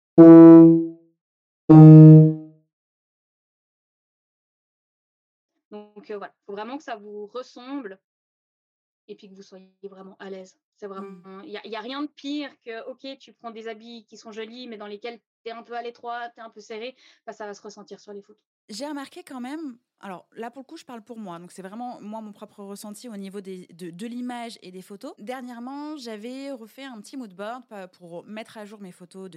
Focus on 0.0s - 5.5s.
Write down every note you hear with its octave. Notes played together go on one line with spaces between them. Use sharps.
E3
D#3